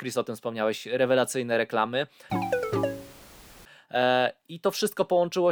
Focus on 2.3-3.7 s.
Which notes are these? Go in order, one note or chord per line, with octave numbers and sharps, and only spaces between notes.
A2 F#3 C#4 E4 F#5
G5
B4
A4
A2 F#3 C#4 E4 G4
C#5